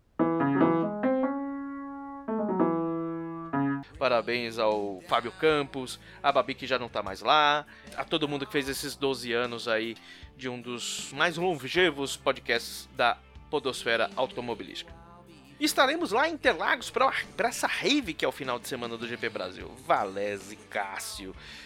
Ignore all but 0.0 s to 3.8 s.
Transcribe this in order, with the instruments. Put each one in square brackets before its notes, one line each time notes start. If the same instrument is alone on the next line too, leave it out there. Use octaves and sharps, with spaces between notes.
[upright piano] E3
C#3
F#3
E3
G#3
C4
C#4
A3
G#3
F#3
E3
C#3